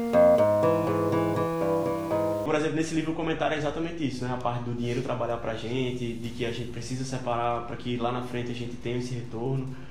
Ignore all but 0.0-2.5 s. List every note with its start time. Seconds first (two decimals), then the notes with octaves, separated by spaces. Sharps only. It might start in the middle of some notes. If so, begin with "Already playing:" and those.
Already playing: A#3
0.13 F2
0.38 G#2
0.63 E3
0.87 G#2
1.12 E3
1.36 E3
1.61 G2
1.86 E3
2.11 G#2